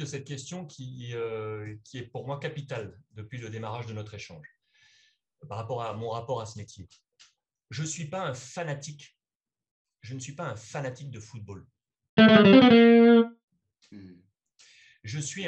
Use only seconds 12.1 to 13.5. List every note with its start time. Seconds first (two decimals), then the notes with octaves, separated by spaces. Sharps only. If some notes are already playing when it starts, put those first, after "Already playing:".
12.18 A3
12.28 A3
12.35 G#3
12.45 G3
12.53 C4
12.62 B3
12.70 A#3